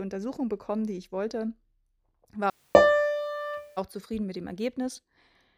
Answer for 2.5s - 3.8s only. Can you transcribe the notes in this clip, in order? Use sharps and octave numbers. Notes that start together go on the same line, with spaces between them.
D5